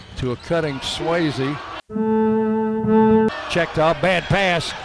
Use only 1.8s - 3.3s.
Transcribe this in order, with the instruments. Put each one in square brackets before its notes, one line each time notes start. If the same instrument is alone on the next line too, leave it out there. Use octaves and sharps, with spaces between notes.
[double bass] A3
A3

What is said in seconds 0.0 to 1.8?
To a cutting Swayze.